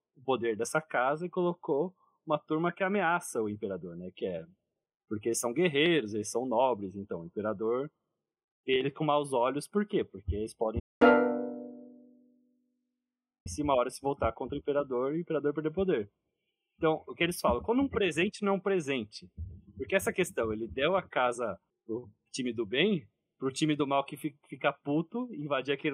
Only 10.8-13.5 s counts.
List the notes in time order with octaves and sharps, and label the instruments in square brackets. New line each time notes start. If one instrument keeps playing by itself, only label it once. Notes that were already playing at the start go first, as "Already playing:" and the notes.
[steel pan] B3 D4 A#4 E5 F5